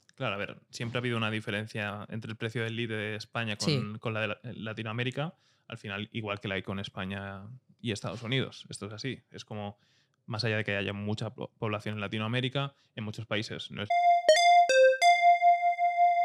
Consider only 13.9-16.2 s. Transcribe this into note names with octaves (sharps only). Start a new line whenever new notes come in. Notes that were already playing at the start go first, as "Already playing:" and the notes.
Already playing: F5
D#5
F5
C5
F5